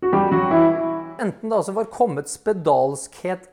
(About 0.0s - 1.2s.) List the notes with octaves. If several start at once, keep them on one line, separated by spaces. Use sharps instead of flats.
F#4
G3 G4
F#3 F#4
E3 E4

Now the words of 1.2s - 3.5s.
enten da var kommet spedalskhet